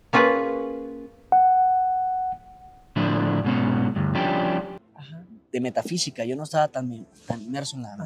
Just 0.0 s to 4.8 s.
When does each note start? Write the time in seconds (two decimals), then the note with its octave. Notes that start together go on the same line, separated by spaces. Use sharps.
0.13 A#3 C#4 F4 G#4 B4
1.32 F#5
2.96 A2 D3 F3 D4 E4
3.44 G#2 B2 C#4
3.96 D2 G2
4.15 F3 G3 C#4 D4 G4